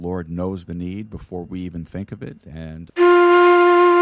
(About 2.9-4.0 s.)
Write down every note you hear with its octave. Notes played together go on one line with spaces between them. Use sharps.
F4